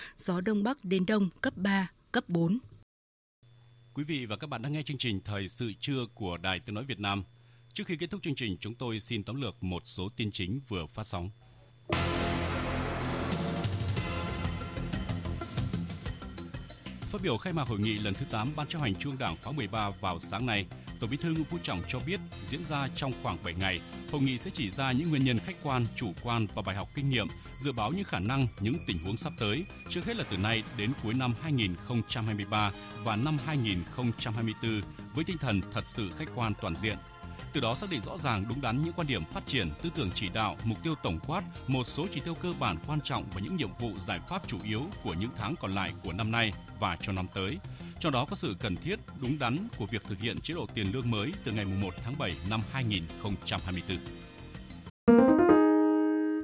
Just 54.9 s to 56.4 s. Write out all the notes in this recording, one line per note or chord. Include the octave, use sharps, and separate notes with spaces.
A#3
C4
D#4
F4
D#4 G#4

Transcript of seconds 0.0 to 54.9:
Gió Đông Bắc đến Đông cấp 3, cấp 4. Quý vị và các bạn đang nghe chương trình Thời sự trưa của Đài Tiếng Nói Việt Nam. Trước khi kết thúc chương trình, chúng tôi xin tóm lược một số tin chính vừa phát sóng. Phát biểu khai mạc hội nghị lần thứ 8 Ban chấp hành Trung Đảng khóa 13 vào sáng nay, Tổng Bí thư Nguyễn Phú Trọng cho biết diễn ra trong khoảng 7 ngày, hội nghị sẽ chỉ ra những nguyên nhân khách quan, chủ quan và bài học kinh nghiệm, dự báo những khả năng, những tình huống sắp tới, trước hết là từ nay đến cuối năm 2023 và năm 2024 với tinh thần thật sự khách quan toàn diện, từ đó xác định rõ ràng đúng đắn những quan điểm phát triển, tư tưởng chỉ đạo, mục tiêu tổng quát, một số chỉ tiêu cơ bản quan trọng và những nhiệm vụ giải pháp chủ yếu của những tháng còn lại của năm nay và cho năm tới. Trong đó có sự cần thiết, đúng đắn của việc thực hiện chế độ tiền lương mới từ ngày 1 tháng 7 năm 2024.